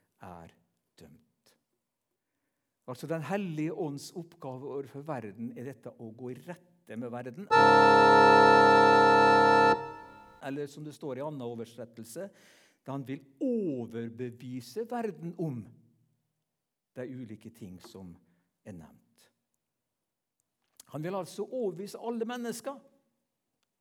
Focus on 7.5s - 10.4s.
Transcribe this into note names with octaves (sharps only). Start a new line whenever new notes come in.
G#2 C#3 A#4 A5 E6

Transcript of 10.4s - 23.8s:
eller som det står i annen oversettelse, da han vil overbevise verden om de ulike ting som er nevnt. Han vil altså overbevise alle mennesker.